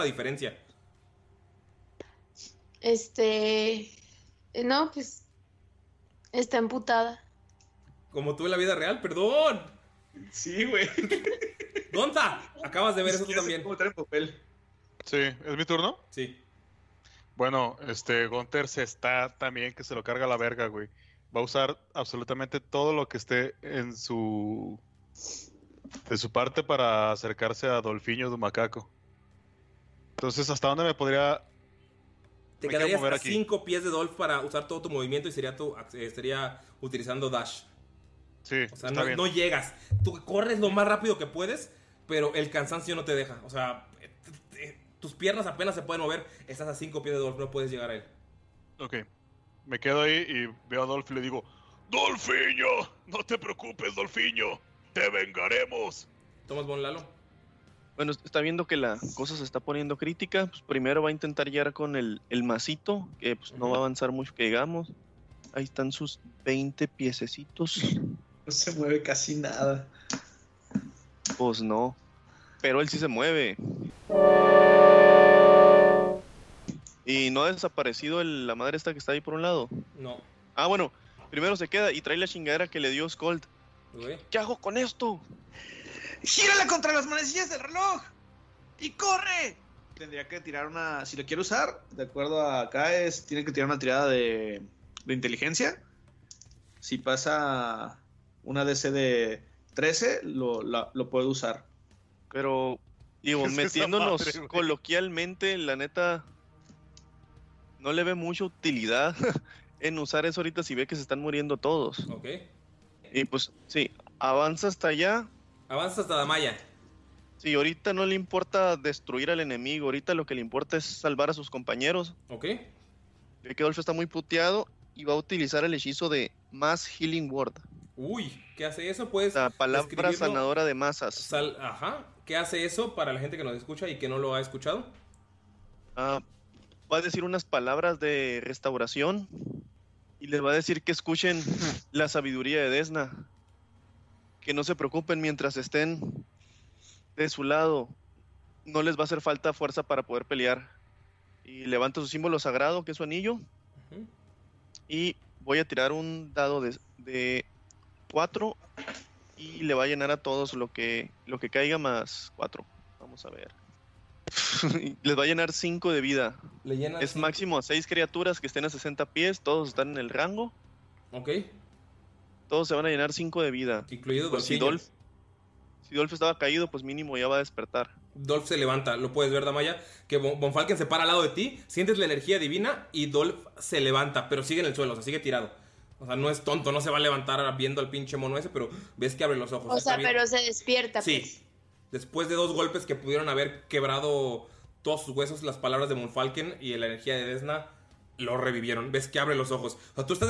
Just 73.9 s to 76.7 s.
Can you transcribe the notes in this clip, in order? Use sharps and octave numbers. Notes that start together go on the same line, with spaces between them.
D3 F#3 G#3 D5